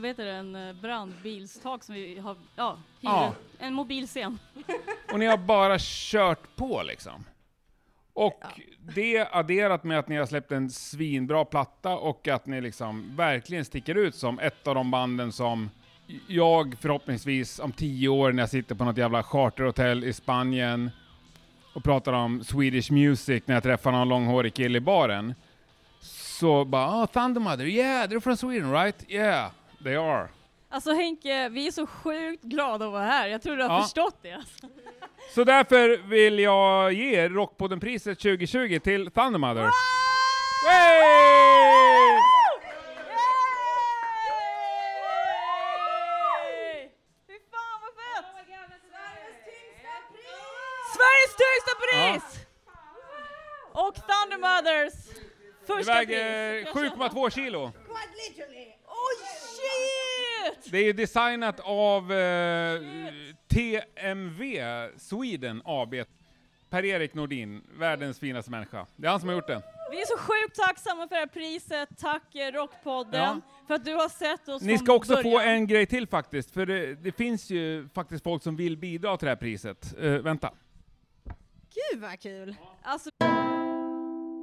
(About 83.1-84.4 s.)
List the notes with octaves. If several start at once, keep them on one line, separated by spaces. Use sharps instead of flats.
C4 E4